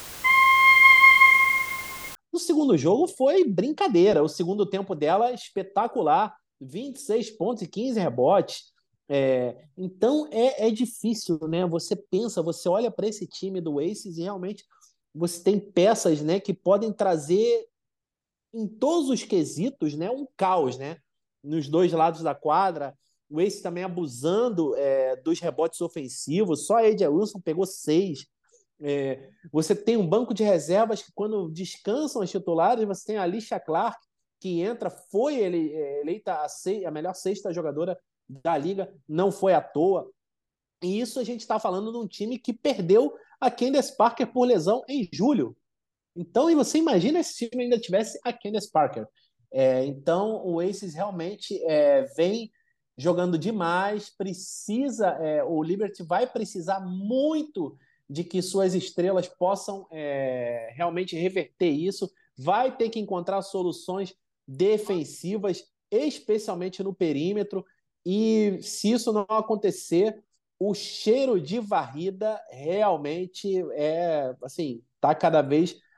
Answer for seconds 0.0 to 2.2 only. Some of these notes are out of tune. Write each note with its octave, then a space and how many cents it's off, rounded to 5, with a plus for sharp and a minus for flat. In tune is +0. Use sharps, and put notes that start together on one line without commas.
C6 +30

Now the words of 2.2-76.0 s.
no segundo jogo foi brincadeira. O segundo tempo dela espetacular. 26 pontos e 15 rebotes. É, então é, é difícil, né? Você pensa, você olha para esse time do Aces e realmente você tem peças, né, que podem trazer em todos os quesitos, né, um caos, né? Nos dois lados da quadra, o Ace também abusando é, dos rebotes ofensivos. Só a Edia Wilson pegou seis. É, você tem um banco de reservas que, quando descansam os titulares, você tem a Alicia Clark, que entra, foi ele, é, eleita a, a melhor sexta jogadora da liga, não foi à toa. E isso a gente está falando de um time que perdeu a Candace Parker por lesão em julho. Então, e você imagina se esse time ainda tivesse a Candace Parker. É, então, o Aces realmente é, vem jogando demais, precisa, é, o Liberty vai precisar muito de que suas estrelas possam é, realmente reverter isso, vai ter que encontrar soluções defensivas, especialmente no perímetro, e se isso não acontecer, o cheiro de varrida realmente é assim, tá cada vez